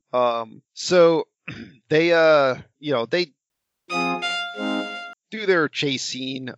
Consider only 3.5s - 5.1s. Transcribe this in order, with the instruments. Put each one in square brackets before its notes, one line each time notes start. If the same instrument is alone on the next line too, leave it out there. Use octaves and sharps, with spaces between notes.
[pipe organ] F3 C4 F4 G#4 [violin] D#6
[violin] F5
[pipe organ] G#3 C4 D#4 [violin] F5